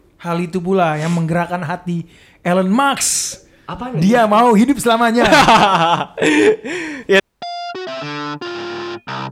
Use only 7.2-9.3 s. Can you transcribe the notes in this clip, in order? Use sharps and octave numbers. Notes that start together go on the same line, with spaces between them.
F5
F#4
C4 E5
D3
G#2 F4
C2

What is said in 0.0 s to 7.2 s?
Hal itu pula yang menggerakkan hati Elon Musk. Apa Dia mau hidup selamanya. ya